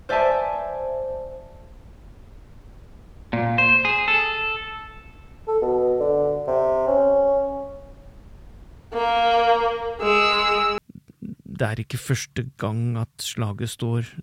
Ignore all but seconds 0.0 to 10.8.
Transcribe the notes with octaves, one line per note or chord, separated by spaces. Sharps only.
C5 D5 E5 G#5 A5
A#2
C5
G#4
A4
A4
B2
D3
C3
C#4
A#3 A#4
G#3 E6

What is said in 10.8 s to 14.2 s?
det er ikke første gang at slaget står,